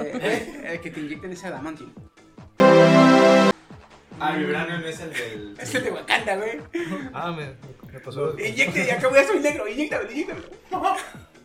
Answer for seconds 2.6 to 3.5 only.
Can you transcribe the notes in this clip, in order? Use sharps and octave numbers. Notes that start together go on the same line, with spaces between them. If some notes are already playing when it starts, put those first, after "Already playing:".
Already playing: E3 G3 C4 C5
E5